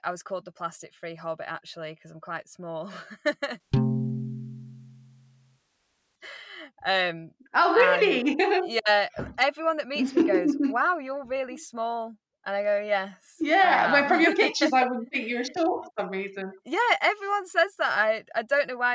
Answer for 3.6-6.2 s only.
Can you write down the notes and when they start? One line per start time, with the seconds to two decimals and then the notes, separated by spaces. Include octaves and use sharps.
3.73 C3 A3